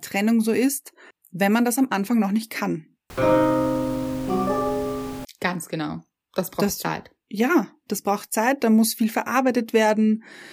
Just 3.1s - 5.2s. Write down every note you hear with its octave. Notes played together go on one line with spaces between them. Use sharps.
C3 D#4
G3 F#4 D6
G#4 D5